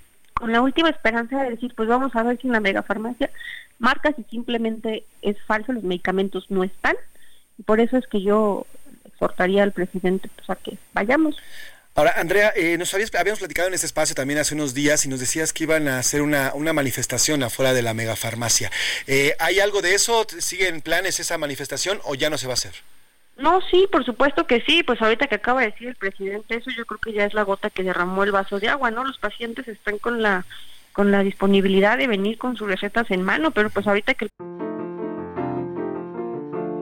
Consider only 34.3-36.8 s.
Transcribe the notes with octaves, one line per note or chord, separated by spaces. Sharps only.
F3
A3 D#4
F3
A3 D#4
F2
C3 G3 D4 F4
F3
A3 D#4 G4
F3
A#3 F4
D3
F3 A3 D4 F4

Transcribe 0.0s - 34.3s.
con la última esperanza de decir, pues vamos a ver si en la megafarmacia marca si simplemente es falso, los medicamentos no están. Y por eso es que yo exhortaría al presidente pues, a que vayamos. Ahora, Andrea, eh, nos habíamos platicado en este espacio también hace unos días y nos decías que iban a hacer una, una manifestación afuera de la megafarmacia. Eh, ¿Hay algo de eso? ¿Sigue en planes esa manifestación o ya no se va a hacer? No, sí, por supuesto que sí. Pues ahorita que acaba de decir el presidente eso, yo creo que ya es la gota que derramó el vaso de agua, ¿no? Los pacientes están con la con la disponibilidad de venir con sus recetas en mano, pero pues ahorita que el